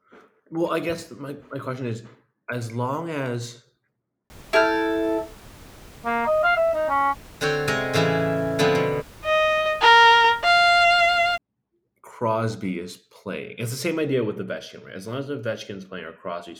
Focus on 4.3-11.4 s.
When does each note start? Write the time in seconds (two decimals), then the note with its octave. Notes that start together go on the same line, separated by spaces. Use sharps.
4.53 E4 A4 F6 G6
6.06 A#3
6.27 D#5
6.44 F5
6.57 E5
6.74 D#4
6.89 C#4
7.41 D3 C4 F#4 C#5 G5
7.68 C3 G#3 D#5 G#5 A#5
7.93 A2 C#3 E3 E4 G#4
8.59 D3 F3 B3 C4
8.75 B2
9.25 D#5
9.81 A#4
10.44 F5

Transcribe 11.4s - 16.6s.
Crosby is playing. It's the same idea with the Ovechkin, right? As long as the Ovechkin's playing or Crosby's